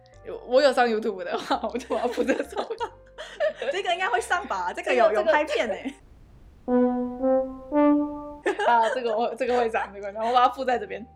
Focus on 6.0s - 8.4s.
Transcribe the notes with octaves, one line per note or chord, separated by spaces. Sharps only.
B3
C4
D4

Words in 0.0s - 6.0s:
我有上 YouTube 的话，我就要负责上。这个应该会上吧？这个有有拍片呢。